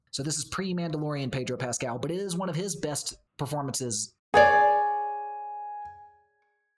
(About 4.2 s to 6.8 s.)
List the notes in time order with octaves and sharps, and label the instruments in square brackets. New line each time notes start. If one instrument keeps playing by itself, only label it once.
[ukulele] G#4 C#5 D5 [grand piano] G#5